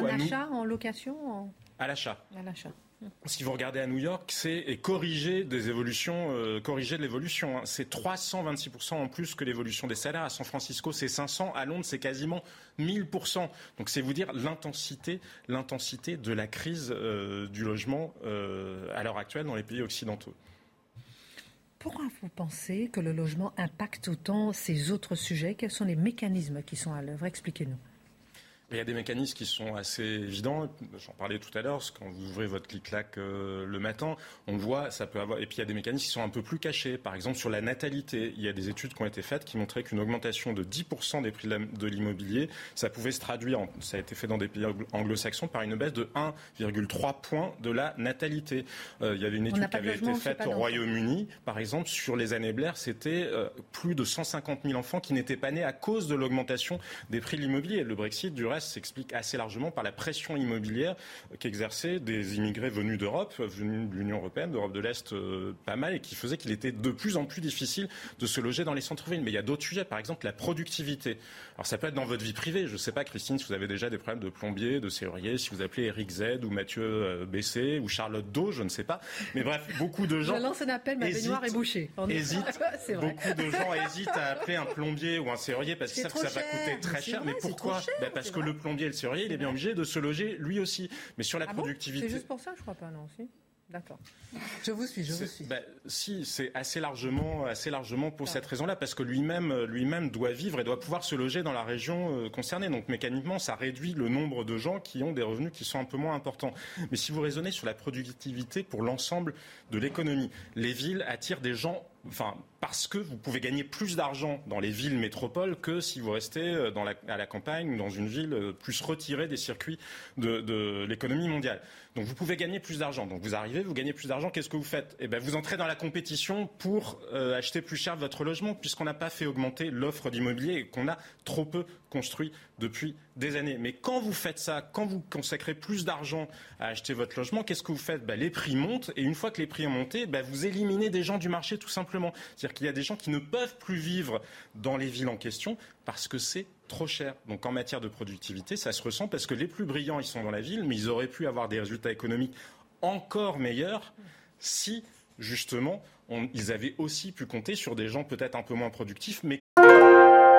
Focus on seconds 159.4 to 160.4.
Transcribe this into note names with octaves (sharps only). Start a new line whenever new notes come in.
F4
A#4
C5
D#5
G5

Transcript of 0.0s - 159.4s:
En à achat, en location À l'achat. À l'achat. Si vous regardez à New York, c'est corriger des évolutions, euh, corriger de l'évolution. Hein. C'est 326% en plus que l'évolution des salaires. À San Francisco, c'est 500. À Londres, c'est quasiment 1000%. Donc c'est vous dire l'intensité, l'intensité de la crise euh, du logement euh, à l'heure actuelle dans les pays occidentaux. Pourquoi vous pensez que le logement impacte autant ces autres sujets? Quels sont les mécanismes qui sont à l'œuvre? Expliquez-nous. Il y a des mécanismes qui sont assez évidents. J'en parlais tout à l'heure. Quand vous ouvrez votre clic-clac euh, le matin, on voit, ça peut avoir. Et puis il y a des mécanismes qui sont un peu plus cachés. Par exemple, sur la natalité, il y a des études qui ont été faites qui montraient qu'une augmentation de 10% des prix de l'immobilier, ça pouvait se traduire, ça a été fait dans des pays anglo-saxons, par une baisse de 1,3 points de la natalité. Euh, il y avait une étude qui avait été faite au Royaume-Uni, par exemple, sur les années Blair, c'était euh, plus de 150 000 enfants qui n'étaient pas nés à cause de l'augmentation des prix de l'immobilier. Le Brexit, du s'explique assez largement par la pression immobilière qu'exerçaient des immigrés venus d'Europe, venus de l'Union européenne, d'Europe de l'Est, euh, pas mal, et qui faisait qu'il était de plus en plus difficile de se loger dans les centres-villes. Mais il y a d'autres sujets, par exemple la productivité. Alors ça peut être dans votre vie privée. Je ne sais pas, Christine, si vous avez déjà des problèmes de plombier, de serrurier, si vous appelez Eric Z ou Mathieu euh, Bessé ou Charlotte Do, je ne sais pas. Mais bref, beaucoup de gens. Je lance un appel, ma baignoire est bouchée. beaucoup de gens hésitent à appeler un plombier ou un serrurier parce qu'ils savent que ça va coûter très cher. mais pourquoi ben Parce que le plombier et le serrurier, il est bien obligé de se loger lui aussi. Mais sur la ah productivité. c'est juste pour ça, je crois pas, non aussi. D'accord. Je vous suis, je vous suis. Bah, si, c'est assez largement, assez largement pour cette raison-là, parce que lui-même, lui-même doit vivre et doit pouvoir se loger dans la région euh, concernée. Donc mécaniquement, ça réduit le nombre de gens qui ont des revenus qui sont un peu moins importants. Mais si vous raisonnez sur la productivité pour l'ensemble de l'économie, les villes attirent des gens enfin, parce que vous pouvez gagner plus d'argent dans les villes métropoles que si vous restez euh, à la campagne ou dans une ville euh, plus retirée des circuits de, de l'économie mondiale. Donc vous pouvez gagner plus d'argent. Donc vous arrivez, vous gagnez plus d'argent, qu'est-ce que vous faites? Eh ben vous entrez dans la compétition pour euh, acheter plus cher votre logement, puisqu'on n'a pas fait augmenter l'offre d'immobilier et qu'on a trop peu construit depuis des années. Mais quand vous faites ça, quand vous consacrez plus d'argent à acheter votre logement, qu'est-ce que vous faites? Ben, Les prix montent et une fois que les prix ont monté, ben, vous éliminez des gens du marché tout simplement. C'est-à-dire qu'il y a des gens qui ne peuvent plus vivre dans les villes en question parce que c'est trop cher. Donc en matière de productivité, ça se ressent parce que les plus brillants, ils sont dans la ville, mais ils auraient pu avoir des résultats économiques encore meilleurs si justement, ils avaient aussi pu compter sur des gens peut-être un peu moins productifs, mais